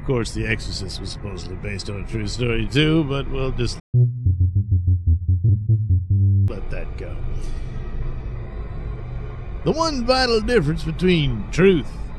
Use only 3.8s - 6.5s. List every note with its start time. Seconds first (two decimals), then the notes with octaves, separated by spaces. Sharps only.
3.94 B2
4.25 F#2
4.40 F#2
4.55 G2
4.71 F#2
4.87 F#2
5.07 E2
5.28 F#2
5.44 A2
5.48 G2
5.69 A2
5.89 F#2
6.10 G2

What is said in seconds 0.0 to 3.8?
Of course, The Exorcist was supposedly based on a true story, too, but we'll just